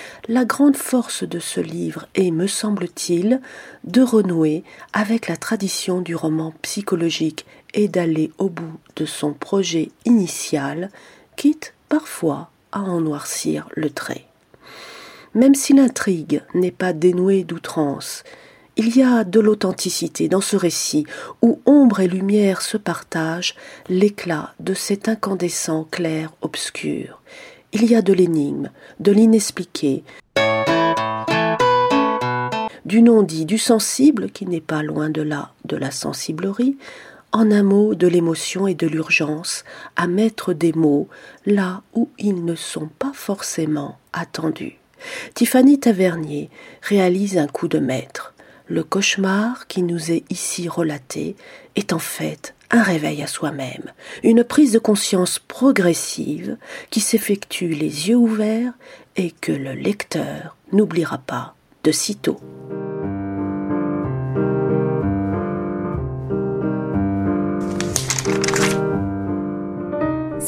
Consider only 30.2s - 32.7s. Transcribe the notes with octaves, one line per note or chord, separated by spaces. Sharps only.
A2 C#5
E3 A3 E4
A2
E3 A3 E4
B2 B4
A3 C#4
B2
A3